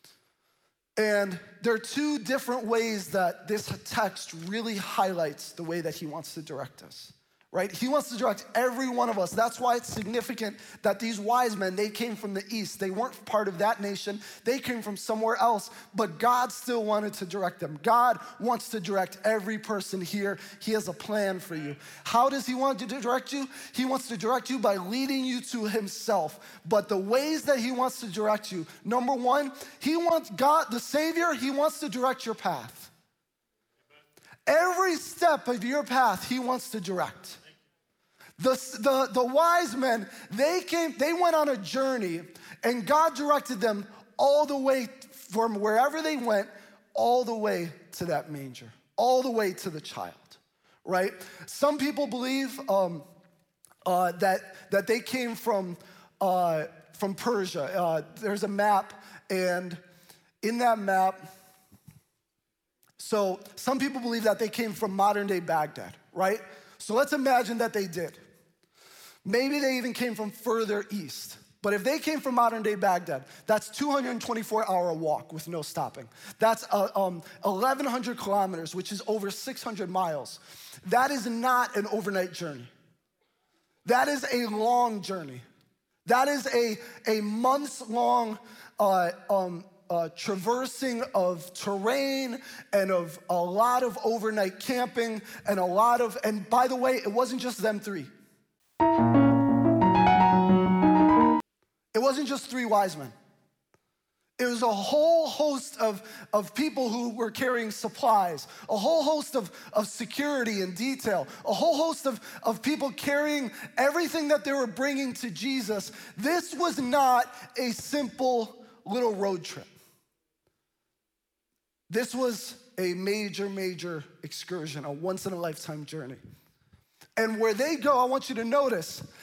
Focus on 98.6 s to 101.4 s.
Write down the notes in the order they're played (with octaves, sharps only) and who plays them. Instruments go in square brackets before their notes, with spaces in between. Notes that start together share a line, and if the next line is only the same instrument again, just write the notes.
[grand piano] E4 [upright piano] A#5
[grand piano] A#2
C#4
C#4
A#2
E4
[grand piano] F#3 [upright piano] A#5
[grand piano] F#3 [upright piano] G#5
[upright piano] F#5
[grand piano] F#3 [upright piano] A#5
[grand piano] F#3
F#3
F#3
[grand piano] D#4 [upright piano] G#5
[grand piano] D#4 [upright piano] A#5
[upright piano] B5
[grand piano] A#3 [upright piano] A#5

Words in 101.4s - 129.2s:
It wasn't just three wise men. It was a whole host of, of people who were carrying supplies, a whole host of, of security and detail, a whole host of, of people carrying everything that they were bringing to Jesus. This was not a simple little road trip. This was a major, major excursion, a once in a lifetime journey. And where they go, I want you to notice,